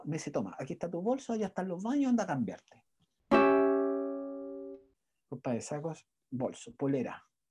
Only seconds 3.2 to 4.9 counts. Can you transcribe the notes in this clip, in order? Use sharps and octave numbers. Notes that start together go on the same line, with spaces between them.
C#4 G4 E5